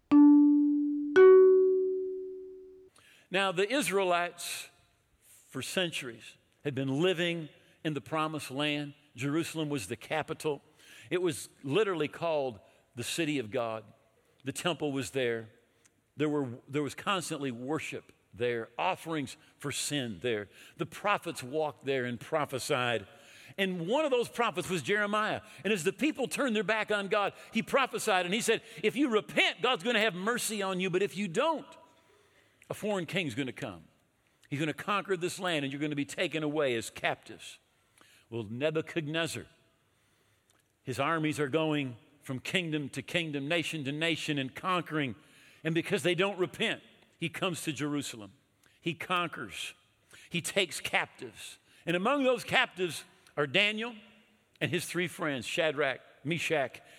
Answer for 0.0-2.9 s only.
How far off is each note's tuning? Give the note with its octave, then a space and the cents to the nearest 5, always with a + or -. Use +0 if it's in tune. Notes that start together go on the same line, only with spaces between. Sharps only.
D4 -10
F#4 +25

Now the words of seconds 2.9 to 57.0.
Now, the Israelites, for centuries, had been living in the promised land. Jerusalem was the capital. It was literally called the city of God. The temple was there. There, were, there was constantly worship there, offerings for sin there. The prophets walked there and prophesied. And one of those prophets was Jeremiah. And as the people turned their back on God, he prophesied and he said, If you repent, God's going to have mercy on you. But if you don't, a foreign king's going to come. He's going to conquer this land and you're going to be taken away as captives. Well, Nebuchadnezzar, his armies are going from kingdom to kingdom, nation to nation, and conquering. And because they don't repent, he comes to Jerusalem. He conquers, he takes captives. And among those captives are Daniel and his three friends, Shadrach, Meshach,